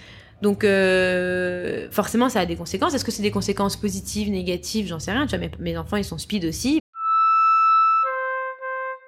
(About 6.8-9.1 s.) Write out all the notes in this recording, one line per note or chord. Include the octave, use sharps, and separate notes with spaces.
E6
C5
C5